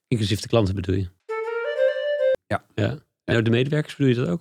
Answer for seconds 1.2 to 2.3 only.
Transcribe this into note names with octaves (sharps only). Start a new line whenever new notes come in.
A4
A4
A#4
D5
C5
D5
C5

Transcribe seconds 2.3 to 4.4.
Ja. ja. En nou, de medewerkers bedoel je dat ook?